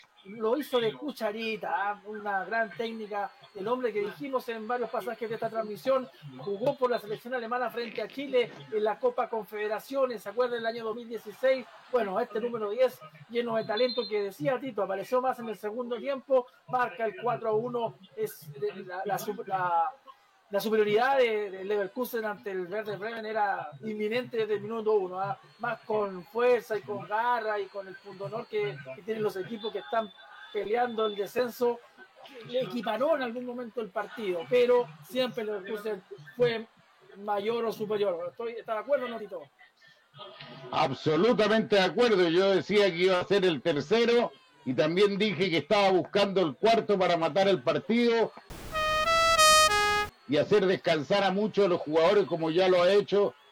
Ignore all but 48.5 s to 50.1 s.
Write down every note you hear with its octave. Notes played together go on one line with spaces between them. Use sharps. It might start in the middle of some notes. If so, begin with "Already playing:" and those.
D#5
E5
D#5
G#4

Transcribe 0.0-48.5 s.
lo hizo de cucharita, ¿ah? una gran técnica. El hombre que dijimos en varios pasajes de esta transmisión jugó por la selección alemana frente a Chile en la Copa Confederaciones, ¿se acuerdan? El año 2016. Bueno, este número 10, lleno de talento que decía Tito, apareció más en el segundo tiempo, marca el 4 a 1, es la, la, superioridad de, Leverkusen ante el Verde Bremen era inminente desde el minuto 1, ¿ah? más con fuerza y con garra y con el punto honor que tienen los equipos que están peleando el descenso, le equiparó en algún momento el partido, pero siempre el fue mayor o superior. Estoy, ¿Está de acuerdo, Notito? Absolutamente de acuerdo. Yo decía que iba a ser el tercero y también dije que estaba buscando el cuarto para matar el partido